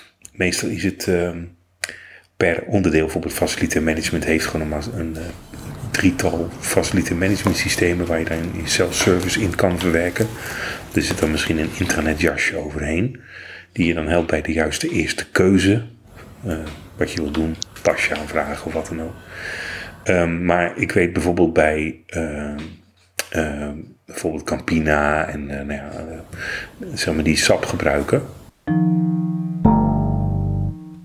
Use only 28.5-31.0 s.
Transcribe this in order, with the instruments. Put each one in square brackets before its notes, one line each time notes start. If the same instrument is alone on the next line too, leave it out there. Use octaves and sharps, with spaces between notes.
[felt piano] D#3 [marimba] F3
[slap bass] G1 G2 [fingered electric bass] A3 [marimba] A#5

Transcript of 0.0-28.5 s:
Meestal is het ehm, per onderdeel. Bijvoorbeeld facility management heeft gewoon een, een eh, drietal facility management systemen waar je dan je self-service in kan verwerken. Er zit dan misschien een intranetjasje overheen. Die je dan helpt bij de juiste eerste keuze. eh, wat je wil doen, tasje aanvragen of wat dan ook. Ehm, maar ik weet bijvoorbeeld bij ehm, bijvoorbeeld Campina en eh, nou ja, eh, zeg maar die SAP gebruiken.